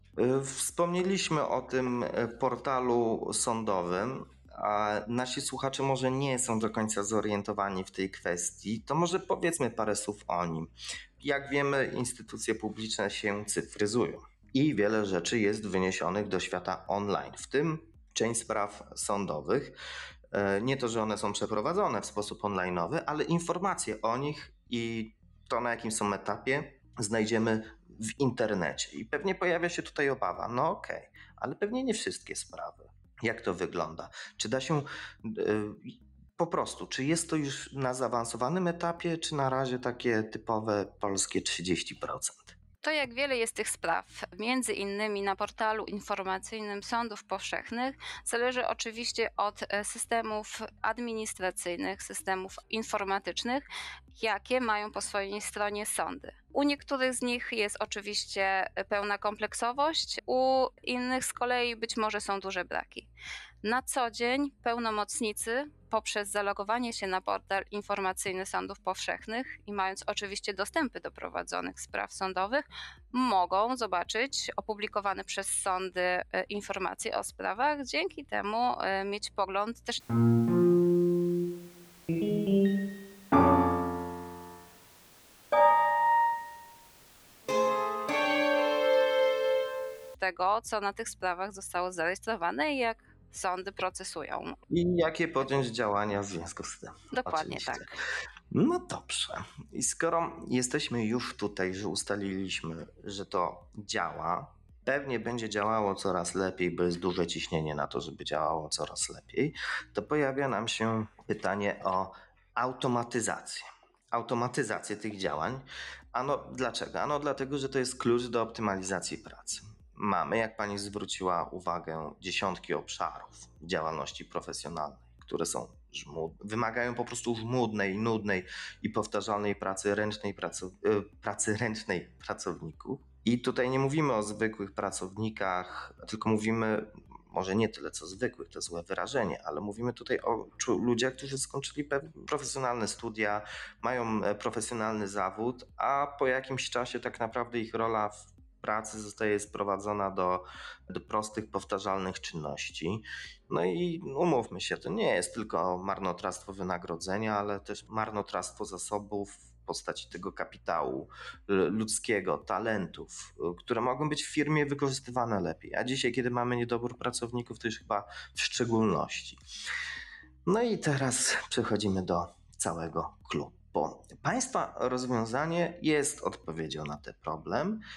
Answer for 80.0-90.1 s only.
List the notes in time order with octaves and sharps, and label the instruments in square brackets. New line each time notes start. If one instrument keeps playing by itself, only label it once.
[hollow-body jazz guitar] A#2
F3
[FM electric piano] E3
G#3
G3
A#6
[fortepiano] F2 C#4 D6
[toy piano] D5 G#5 D#6 [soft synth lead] A#5
[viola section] A3 [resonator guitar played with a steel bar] G#4 C5
[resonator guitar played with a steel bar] D4 [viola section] C#5 G5
[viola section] A4 C5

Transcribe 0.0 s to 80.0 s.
E, wspomnieliśmy o tym e, portalu sądowym a nasi słuchacze może nie są do końca zorientowani w tej kwestii, to może powiedzmy parę słów o nim. Jak wiemy, instytucje publiczne się cyfryzują i wiele rzeczy jest wyniesionych do świata online, w tym część spraw sądowych. E, nie to, że one są przeprowadzone w sposób onlineowy, ale informacje o nich i to, na jakim są etapie, znajdziemy w internecie. I pewnie pojawia się tutaj obawa, no okej, okay, ale pewnie nie wszystkie sprawy. Jak to wygląda? Czy da się y, po prostu, czy jest to już na zaawansowanym etapie, czy na razie takie typowe polskie 30%? To jak wiele jest tych spraw, między innymi na portalu informacyjnym sądów powszechnych, zależy oczywiście od e, systemów administracyjnych, systemów informatycznych, jakie mają po swojej stronie sądy. U niektórych z nich jest oczywiście pełna kompleksowość, u innych z kolei być może są duże braki. Na co dzień pełnomocnicy poprzez zalogowanie się na portal informacyjny sądów powszechnych i mając oczywiście dostępy do prowadzonych spraw sądowych, mogą zobaczyć opublikowane przez sądy e, informacje o sprawach, dzięki temu e, mieć pogląd też